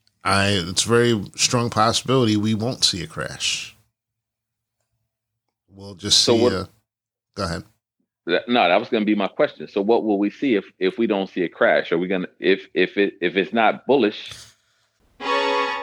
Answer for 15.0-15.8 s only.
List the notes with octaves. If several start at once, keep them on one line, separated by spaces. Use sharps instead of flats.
C#4 G#4 B4 A5 A#5 C#6